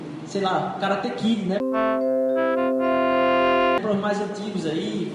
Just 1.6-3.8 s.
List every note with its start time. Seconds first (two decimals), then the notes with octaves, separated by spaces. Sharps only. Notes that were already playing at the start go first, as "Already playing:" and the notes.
Already playing: C4 G4 C5
1.74 A3 E5
2.01 C5
2.29 G4
2.36 E4
2.57 C4 F4
2.79 F4 E5
3.12 C5
3.40 G4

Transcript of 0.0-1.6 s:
Sei lá, Karate Kid, né?